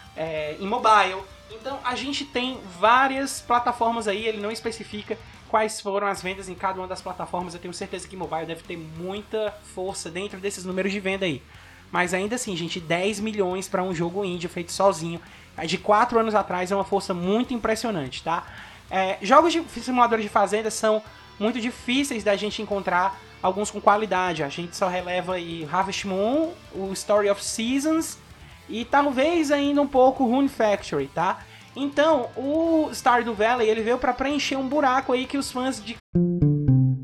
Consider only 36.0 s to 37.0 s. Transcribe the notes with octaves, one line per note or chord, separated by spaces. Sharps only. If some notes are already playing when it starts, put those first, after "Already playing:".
F3
D3
C3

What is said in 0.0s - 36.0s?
é, em mobile. Então a gente tem várias plataformas aí, ele não especifica quais foram as vendas em cada uma das plataformas. Eu tenho certeza que mobile deve ter muita força dentro desses números de venda aí. Mas ainda assim, gente, 10 milhões para um jogo indie feito sozinho, de 4 anos atrás, é uma força muito impressionante, tá? É, jogos de simuladores de fazenda são muito difíceis da gente encontrar alguns com qualidade. A gente só releva aí Harvest Moon, o Story of Seasons e talvez ainda um pouco Rune Factory, tá? Então, o Stardew Valley ele veio para preencher um buraco aí que os fãs de